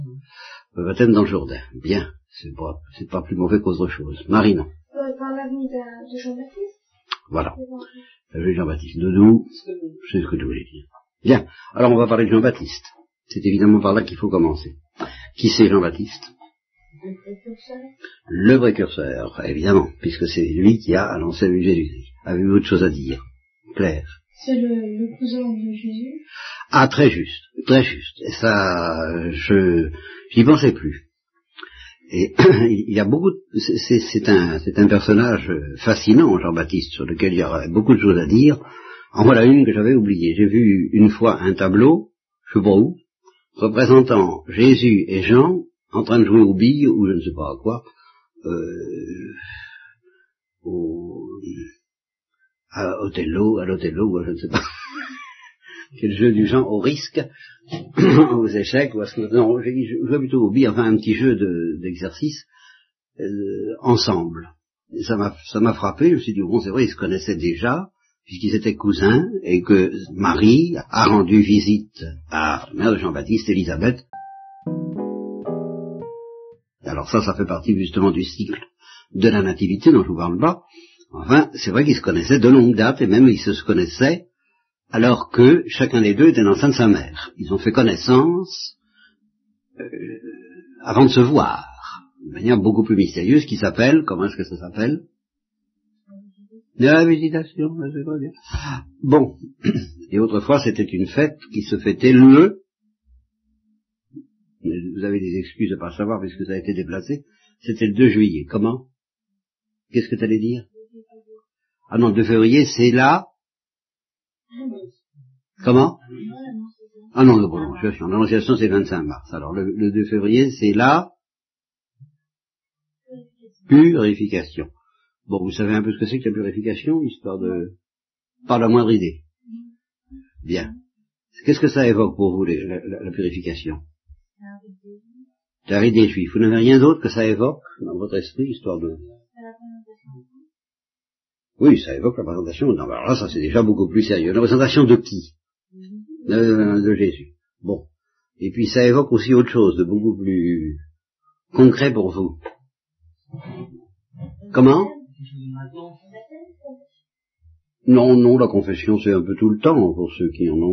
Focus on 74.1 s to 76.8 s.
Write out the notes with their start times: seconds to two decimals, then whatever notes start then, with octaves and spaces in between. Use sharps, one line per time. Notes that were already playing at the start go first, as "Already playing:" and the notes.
74.13 G5
74.66 D#3 F3 B3 D#4 B4
74.96 G#3 B3 D4 F#4 G#4 B4
75.45 E3 B3 G4 G#4 D5 D#5
76.02 A#4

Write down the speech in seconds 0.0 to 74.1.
Le baptême dans le Jourdain. Bien, c'est pas, c'est pas plus mauvais qu'autre chose. Marie, non. Euh, Par l'avenue de, Jean-Baptiste? Voilà. De Jean-Baptiste. Doudou, c'est ce que tu voulais dire. Bien. Alors, on va parler de Jean-Baptiste. C'est évidemment par là qu'il faut commencer. Qui c'est Jean-Baptiste? Le précurseur? Le précurseur, évidemment, puisque c'est lui qui a annoncé le Jésus-Christ. Avez-vous autre chose à dire? Claire? C'est le, le cousin de Jésus? Ah, très juste, très juste. Et ça, je j'y pensais plus. Et il y a beaucoup, c'est- un, personnage fascinant, Jean-Baptiste, sur lequel il y aurait beaucoup de choses à dire. En voilà une que j'avais oubliée. J'ai vu une fois un tableau, je sais pas où, représentant Jésus et Jean en train de jouer aux billes ou je ne sais pas à quoi, euh, au, à Othello, à l'Othello, à je ne sais pas. Quel jeu du genre au risque, aux échecs, ou à ce que, non, dit, je jouais plutôt aux billes, enfin un petit jeu de- d'exercice, euh, ensemble. Ça m'a frappé, je me suis dit, bon, c'est vrai, ils se connaissaient déjà, puisqu'ils étaient cousins, et que Marie a rendu visite à la mère de Jean-Baptiste, Élisabeth.